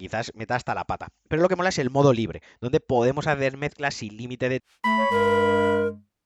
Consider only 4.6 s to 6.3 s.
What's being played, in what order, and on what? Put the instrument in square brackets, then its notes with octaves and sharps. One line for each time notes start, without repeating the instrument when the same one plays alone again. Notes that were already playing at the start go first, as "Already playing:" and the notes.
[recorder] A3 [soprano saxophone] B5
[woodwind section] C#5
[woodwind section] G2 G#3 [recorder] A#4